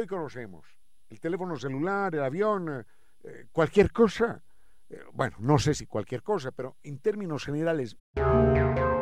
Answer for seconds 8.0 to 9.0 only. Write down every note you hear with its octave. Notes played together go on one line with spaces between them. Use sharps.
D2 C3 G#4
D3 A#3
D#2
D#2 C5